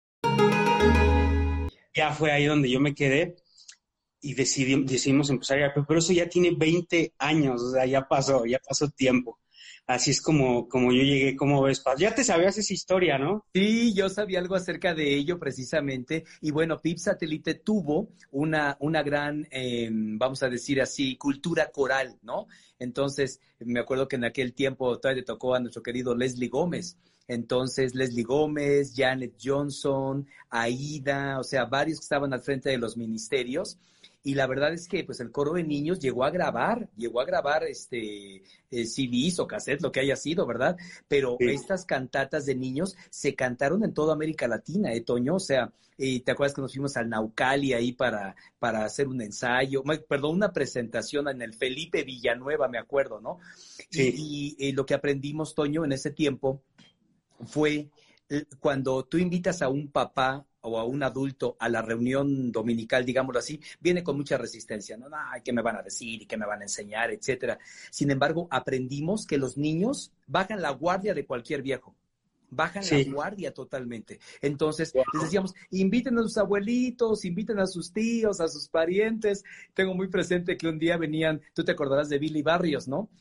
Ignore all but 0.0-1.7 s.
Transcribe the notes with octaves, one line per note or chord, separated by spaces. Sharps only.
C#3 E3 G#3 A#4
G#4
B4
A#4
D#2 D#3 A#3 C#4 G#4
B4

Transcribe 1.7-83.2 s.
ya fue ahí donde yo me quedé y decidimos, decidimos empezar a ir pero eso ya tiene 20 años, o sea, ya pasó, ya pasó tiempo. Así es como, como yo llegué, como ves, ya te sabías esa historia, ¿no? Sí, yo sabía algo acerca de ello precisamente. Y bueno, PIP Satélite tuvo una, una gran, em, vamos a decir así, cultura coral, ¿no? Entonces, me acuerdo que en aquel tiempo todavía tocó a nuestro querido Leslie Gómez. Entonces, Leslie Gómez, Janet Johnson, Aida, o sea, varios que estaban al frente de los ministerios y la verdad es que pues el coro de niños llegó a grabar, llegó a grabar este eh, CDs o cassettes, lo que haya sido, ¿verdad? Pero estas cantatas de niños se cantaron en toda América Latina, ¿eh, Toño? O sea, eh, ¿te acuerdas que nos fuimos al Naucali ahí para, para hacer un ensayo, perdón, una presentación en el Felipe Villanueva, me acuerdo, ¿no? Sí. y lo que aprendimos, Toño, en ese tiempo fue eh, cuando tú invitas a un papá o a un adulto a la reunión dominical, digámoslo así, viene con mucha resistencia, ¿no? Ay, ¿qué me van a decir y qué me van a enseñar, etcétera? Sin embargo, aprendimos que los niños bajan la guardia de cualquier viejo bajan la guardia totalmente. Entonces, les decíamos, inviten a sus abuelitos, inviten a sus tíos, a sus parientes. Tengo muy presente que un día venían, tú te acordarás de Billy Barrios, ¿no?